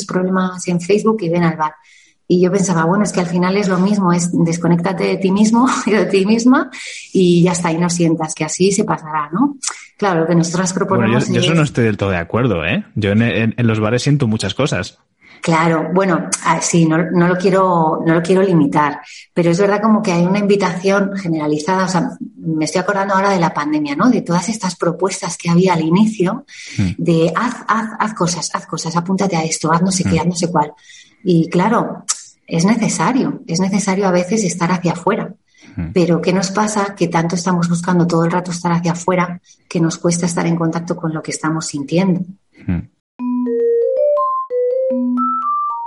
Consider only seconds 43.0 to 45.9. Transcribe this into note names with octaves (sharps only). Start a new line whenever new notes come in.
B3
A#4
A#4
C5
D5
C6
B4
C5
B3
E6
D6
A#5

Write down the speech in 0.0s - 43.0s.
problemas en Facebook y ven al bar. Y yo pensaba, bueno, es que al final es lo mismo, es desconéctate de ti mismo y de ti misma y ya está, y no sientas que así se pasará, ¿no? Claro, lo que nosotros proponemos bueno, yo, yo eso no estoy del todo de acuerdo, ¿eh? Yo en los bares siento muchas cosas. Claro, bueno, sí, no, no, lo quiero, no lo quiero limitar, pero es verdad como que hay una invitación generalizada, o sea, me estoy acordando ahora de la pandemia, ¿no? De todas estas propuestas que había al inicio, hmm. de haz, haz, haz cosas, haz cosas, apúntate a esto, haz no sé qué, haz no sé cuál. Y claro, es necesario, es necesario a veces estar hacia afuera. Hmm. Pero ¿qué nos pasa? Que tanto estamos buscando todo el rato estar hacia afuera que nos cuesta estar en contacto con lo que estamos sintiendo.